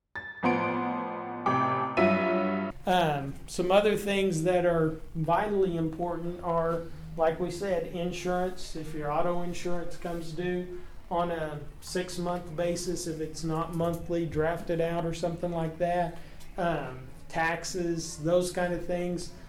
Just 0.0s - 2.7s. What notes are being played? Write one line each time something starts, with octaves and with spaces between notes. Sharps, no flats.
A6
A1 F3 B3 C6 D7
A1 C3 G5 D6
G2 F#3 F4 E5 D#7